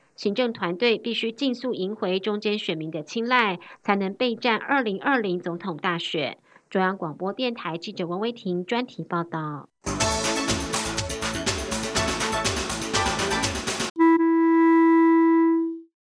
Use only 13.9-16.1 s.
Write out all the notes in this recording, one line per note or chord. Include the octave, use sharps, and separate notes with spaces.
E4
E4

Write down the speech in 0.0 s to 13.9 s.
行政团队必须尽速赢回中间选民的青睐，才能备战二零二零总统大选。中央广播电台记者王威婷专题报道。